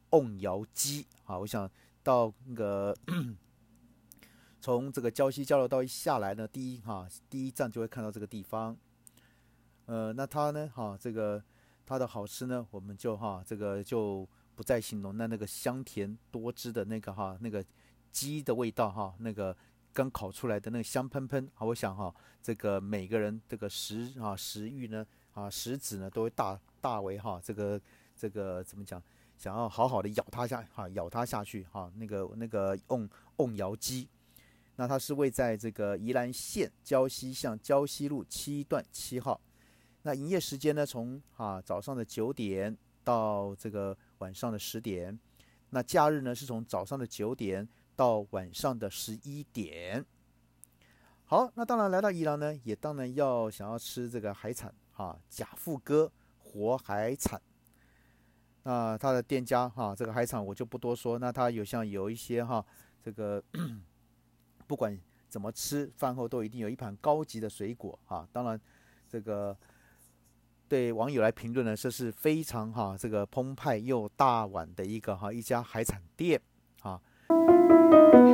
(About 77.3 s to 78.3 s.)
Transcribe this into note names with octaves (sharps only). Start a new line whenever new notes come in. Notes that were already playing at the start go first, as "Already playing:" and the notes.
Already playing: E4
F4
E4
D#4
B3